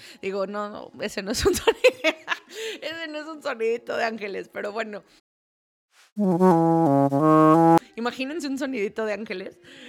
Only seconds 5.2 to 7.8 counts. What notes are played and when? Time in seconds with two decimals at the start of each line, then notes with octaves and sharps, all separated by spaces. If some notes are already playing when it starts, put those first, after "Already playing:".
6.17 G#3
6.24 F#3
6.32 E3
6.39 F#3
6.51 E3
6.86 C#3
7.10 C#3
7.20 D#3
7.54 E3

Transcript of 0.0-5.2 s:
Digo, no, no, ese no es un sonido. ese no es un sonidito de ángeles, pero bueno,